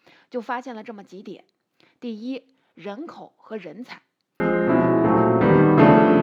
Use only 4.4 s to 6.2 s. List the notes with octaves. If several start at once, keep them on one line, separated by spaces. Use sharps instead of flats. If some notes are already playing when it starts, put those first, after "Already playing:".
Already playing: F3 G#3 C4
B2 G#3 C#4 E4
A#2 F#3 A3 C4
D#3 G3 B3
C#3 F3 A3 D4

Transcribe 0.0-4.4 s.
就发现了这么几点：第一，人口和人才，